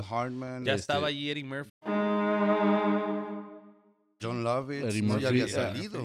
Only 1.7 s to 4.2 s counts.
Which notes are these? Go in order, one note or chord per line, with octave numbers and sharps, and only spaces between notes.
G#3 D#4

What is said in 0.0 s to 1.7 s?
Phil Hartman, Ya este, estaba allí Eddie Murphy.